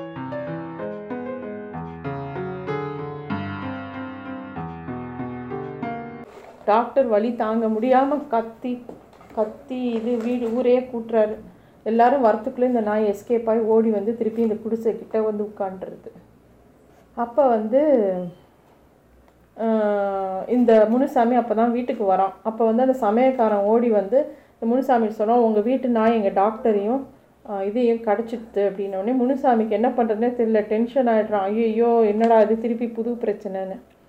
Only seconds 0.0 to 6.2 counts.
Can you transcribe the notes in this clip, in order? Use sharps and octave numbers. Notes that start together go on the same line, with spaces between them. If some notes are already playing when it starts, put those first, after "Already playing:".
Already playing: E3 C#5
C3
D5
E3
G#3 C5
B3
C5
G#3
E2
C#3
F#3
D3 G#4
D3
G2
C4
C4
C4
E2
B2
B2
D3 G4
A#3